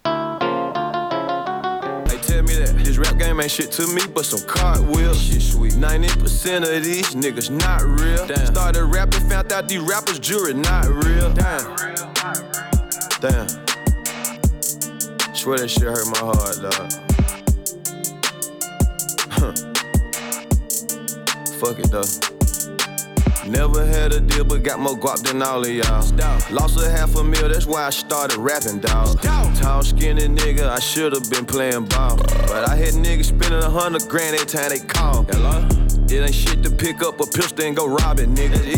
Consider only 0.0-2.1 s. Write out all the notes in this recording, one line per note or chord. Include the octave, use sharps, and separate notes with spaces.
D2 E4
C#3 F3 A#3 F4
D2 F4
F4
C#3 F3 E4
F4
C#2 F#4
F#4
C#3 F3 G4